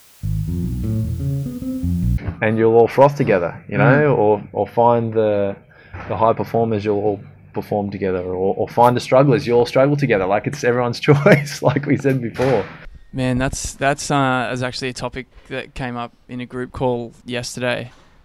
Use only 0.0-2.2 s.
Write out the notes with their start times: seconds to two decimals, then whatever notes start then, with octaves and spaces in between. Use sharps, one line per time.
0.23 G#1
0.48 F2
0.63 B1
0.84 A2
1.03 E1
1.20 C#3
1.46 B3
1.62 C4
1.83 F2
2.02 A#1